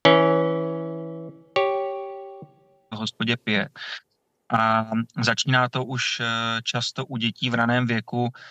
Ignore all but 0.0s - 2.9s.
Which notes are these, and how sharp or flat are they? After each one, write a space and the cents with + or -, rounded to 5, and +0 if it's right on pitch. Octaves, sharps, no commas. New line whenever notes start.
E3 -10 C#4 +0
G4 -5 C#5 +0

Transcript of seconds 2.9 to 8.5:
v hospodě pije. A začíná to už eh, často u dětí v raném věku,